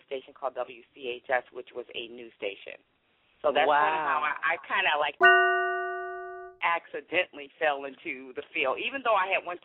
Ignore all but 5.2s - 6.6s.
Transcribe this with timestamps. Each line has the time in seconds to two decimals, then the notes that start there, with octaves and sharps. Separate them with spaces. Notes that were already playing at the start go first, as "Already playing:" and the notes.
5.21 F#4 F5 D6 F#6 A#6 F7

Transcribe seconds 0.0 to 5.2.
station called WCHS, which was a news station. So that's kind of how I, I kind of like